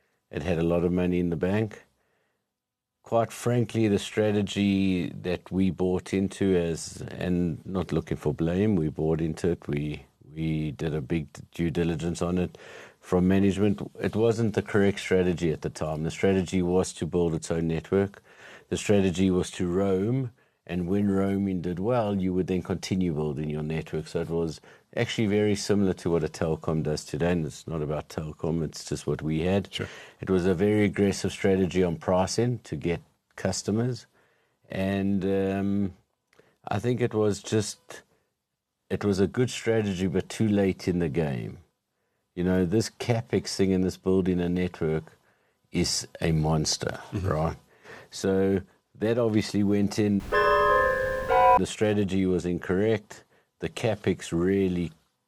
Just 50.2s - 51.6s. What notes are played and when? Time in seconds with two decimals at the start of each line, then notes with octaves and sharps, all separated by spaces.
50.32 G#4 B4 D5 C6 G#6 A6
50.70 C5
51.29 A#4 C5 F#5 G#5 B5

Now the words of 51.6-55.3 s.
The strategy was incorrect. The capex really,